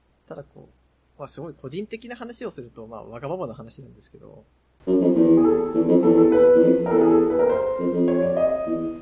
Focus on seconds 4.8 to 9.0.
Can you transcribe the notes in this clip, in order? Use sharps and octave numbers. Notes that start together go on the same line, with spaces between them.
F#2
F2
E2
G#4
A4
A4
E2
F2
E2 A4
A4
B4
E2
F2
A#4
E2 A4
G#4
A4
B4
A#4
C5
F2
F2
C#5
D5
D#5
E2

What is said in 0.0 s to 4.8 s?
ただこう、まあすごい個人的な話をすると、まあわがままな話なんですけど、